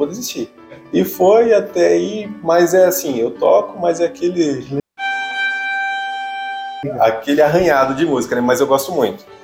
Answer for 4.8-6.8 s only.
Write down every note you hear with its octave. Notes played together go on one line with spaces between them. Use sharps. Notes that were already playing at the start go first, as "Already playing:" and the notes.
G5
G5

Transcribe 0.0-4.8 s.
vou desistir. E foi até aí, mas é assim: eu toco, mas é aquele,